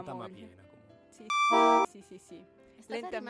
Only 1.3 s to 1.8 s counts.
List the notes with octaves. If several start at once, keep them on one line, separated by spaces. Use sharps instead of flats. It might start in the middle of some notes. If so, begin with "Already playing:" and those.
Already playing: D6
A#3 E4 G4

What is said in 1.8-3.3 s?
sì, sì, sì. È stata Lentamente.